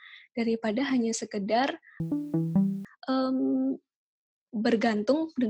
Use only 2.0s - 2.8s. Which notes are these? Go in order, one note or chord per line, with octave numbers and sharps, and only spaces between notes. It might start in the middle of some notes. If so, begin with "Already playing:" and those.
Already playing: E3
D4
E3
G3